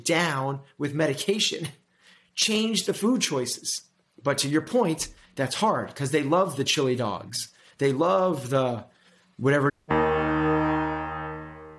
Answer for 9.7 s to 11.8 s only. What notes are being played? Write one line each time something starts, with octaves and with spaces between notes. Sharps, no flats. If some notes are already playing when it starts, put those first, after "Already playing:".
D#2 D#3